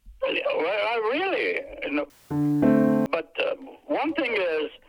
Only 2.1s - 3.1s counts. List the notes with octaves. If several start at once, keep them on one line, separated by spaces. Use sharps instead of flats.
D3
A3 C4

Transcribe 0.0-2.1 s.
Well, I really.